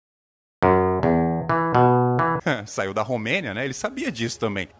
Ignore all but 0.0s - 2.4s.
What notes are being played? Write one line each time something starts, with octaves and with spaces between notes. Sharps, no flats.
F#2
E2
E3
B2
E3